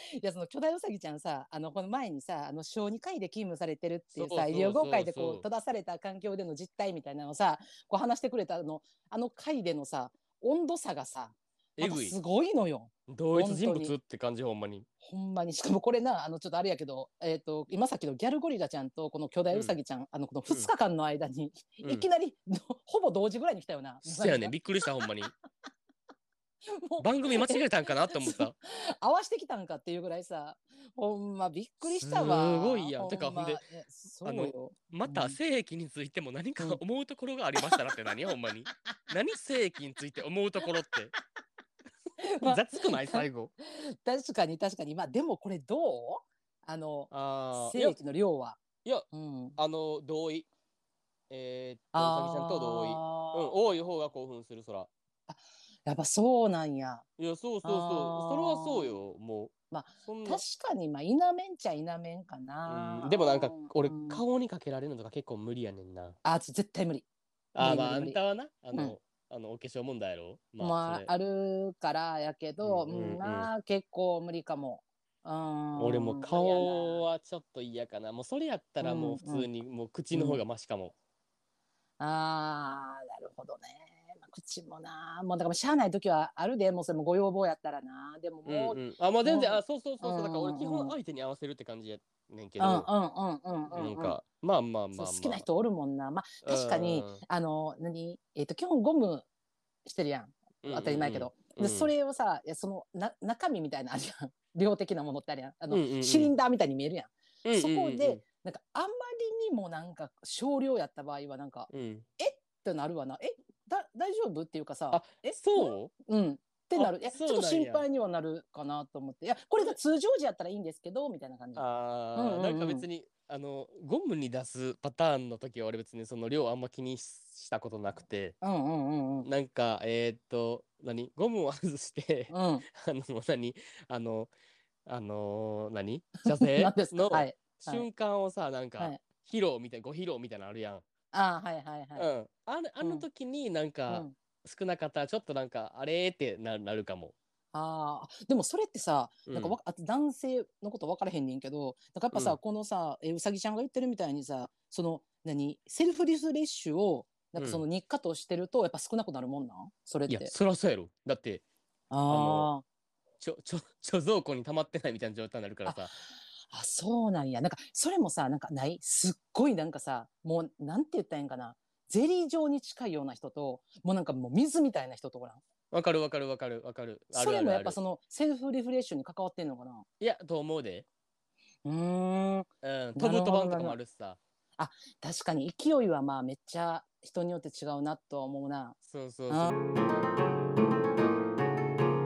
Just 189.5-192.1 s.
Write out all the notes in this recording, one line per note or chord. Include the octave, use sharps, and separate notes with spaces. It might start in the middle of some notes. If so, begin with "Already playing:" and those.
Already playing: C#3 F3 A3 C#4
A2 F3 A#3 C4
D#4
C4
C#3 F#3 A3
A2 F3 A3 A#3
C4
C#4
A2 F3 A#3 D#4
C#3 A3 F#4
A4
C#3 F3 A#3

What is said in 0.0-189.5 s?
やその巨大うさぎちゃんさあのこの前にさあの小児科医で勤務されてるっていうそうそうさ医療業界でこう閉ざされた環境での実態みたいなのをさこう話してくれたあのあの回でのさ温度差がさまえぐい。たすごいのよ。同一人物って感じほんまに。ほんまに。しかもこれなあのちょっとあれやけど、えー、と今さっきのギャルゴリラちゃんとこの巨大うさぎちゃん、あのこの2日間の間に、うん。いきなりほぼ同時ぐらいに来たよな。そうやねびっくりしたほんまに。番組間違えたんかなって思った。合わしてきたんかっていうぐらいさ。ほんまびっくりしたわ。すごいやん。ほてかほんでまえそうよ。また性液についても何か思うところがありましたらって何？ほんまに。何？性液について思うところって。まあ雑くない？最後。確かに確かに。まあでもこれどう？あのあ精液の量は。いやうん、あの同意。えー、っとうさぎちゃんと同意。うん多い方が興奮するそら。やっぱそうなんや。いやそうそうそう。それはそうよもう。まあ確かにまあ否めんちゃ否めんかな。うんでもなんか俺うん。顔にかけられるのとか結構無理やねんな。あ絶対無理。あーまああんたはなあの、うんあのお化粧問題やろ？まあ、それ。あるからやけど、うんうんうん。うんまあ結構無理かも。うん。俺も顔はちょっと嫌かな。もうそれやったらもう普通にもう口の方がマシかも、なあーなるほどね。まあ、口もな。もうだからしゃあない時はあるでもうそれもご要望やったらな。でもうんもう、うんあまあ全然あそうそうそうそう。だから俺基うんうんうん本相手に合わせるって感じやねんけど、うんうんうんうんうん。なんかまあまあまあまあ。好きな人おるもんな。まあ確かにうんあの何？えっ、と基本ゴムしてるやん。当たり前やけど、うん。でそれをさいやそのな中身みたいなのあるやん量的なものってあるやん。あの、うんうんうん。シリンダーみたいに見えるやん。うんうんうんそこでなんかあまりにもなんか少量やった場合はなんかうん。ってなるわな。え？だ大丈夫っていうかさあえそう？うん。ってなる。あいやちょっと心配にはなるかなと思って。いやこれが通常時やったらいいんですけどみたいな感じ。あー、うんうんうん。なんか別にあのゴムに出すパターンの時は俺別にその量あんま気にしたことなくて。うんうんうんうん。なんかえーっと何？ゴムを外してうん。あの何？あのあの何？射精？何ですか？のはい。瞬間をさなんか、はい。披露みたいご披露みたいなのあるやん、あはいはいはい、うんあれあの時になんか、うん。少なかったらちょっとなんかあれーってななるかも。あー。でもそれってさうん。なんかわ、あと男性のこと分からへんねんけどなんかやっぱさ、うん。このさえうさぎちゃんが言ってるみたいにさその何セルフリフレッシュをなんかその日課としてるとやっぱ少なくなるもんなん？それっいやて。そりゃそうやろ。だってあちょちょ 貯蔵庫に溜まってないみたいな状態になるからさ。あそうなんや。なんかそれもさなんかない？すっごいなんかさもうなんて言ったらいいんかなゼリー状に近いような人ともうなんかもう水みたいな人とおらん。わかるわかるわかるわかる。それもやっぱそのセルフリフレッシュに関わってんのかな？いやと思うで、うーん。うん、飛ぶ飛ばんとかもあるしさ。確かに勢いはまあめっちゃ人によって違うなとは思うな。そうそうそう。